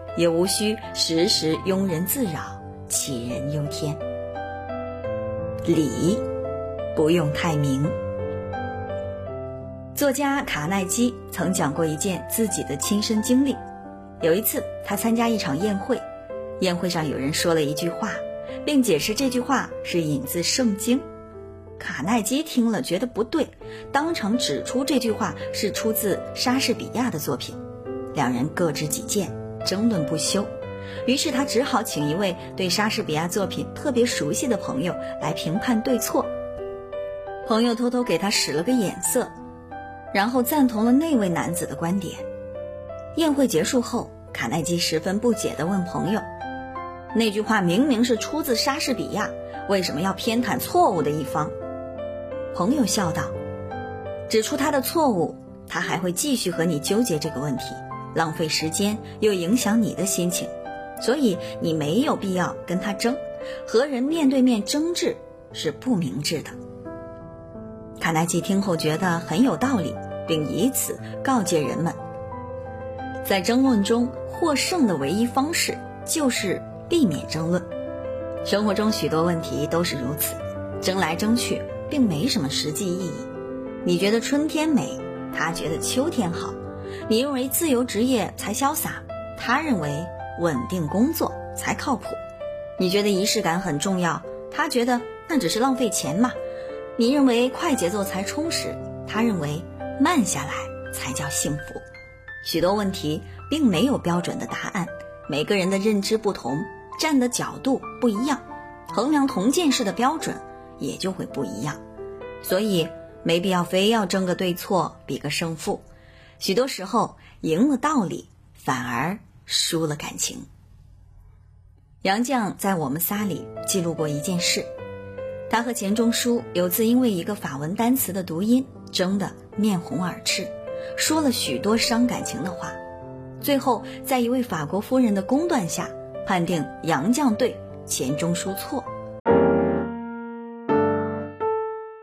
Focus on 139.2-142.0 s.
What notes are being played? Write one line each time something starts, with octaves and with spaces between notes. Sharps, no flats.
F2 E3 G3 A#3 C#4 A#4
G2 D3 A3 D4 A4
A4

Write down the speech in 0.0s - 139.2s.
也无需时时庸人自扰，杞人忧天。理，不用太明。作家卡耐基曾讲过一件自己的亲身经历。有一次，他参加一场宴会，宴会上有人说了一句话，并解释这句话是引自圣经。卡耐基听了觉得不对，当场指出这句话是出自莎士比亚的作品。两人各执己见，争论不休。于是他只好请一位对莎士比亚作品特别熟悉的朋友来评判对错。朋友偷偷给他使了个眼色，然后赞同了那位男子的观点。宴会结束后，卡耐基十分不解地问朋友：“那句话明明是出自莎士比亚，为什么要偏袒错误的一方？”朋友笑道：“指出他的错误，他还会继续和你纠结这个问题，浪费时间又影响你的心情，所以你没有必要跟他争。和人面对面争执是不明智的。”卡耐基听后觉得很有道理，并以此告诫人们：在争论中获胜的唯一方式就是避免争论。生活中许多问题都是如此，争来争去。并没什么实际意义。你觉得春天美，他觉得秋天好；你认为自由职业才潇洒，他认为稳定工作才靠谱；你觉得仪式感很重要，他觉得那只是浪费钱嘛；你认为快节奏才充实，他认为慢下来才叫幸福。许多问题并没有标准的答案，每个人的认知不同，站的角度不一样，衡量同件事的标准。也就会不一样，所以没必要非要争个对错，比个胜负。许多时候，赢了道理，反而输了感情。杨绛在《我们仨》里记录过一件事，他和钱钟书有次因为一个法文单词的读音争得面红耳赤，说了许多伤感情的话。最后，在一位法国夫人的公断下，判定杨绛对，钱钟书错。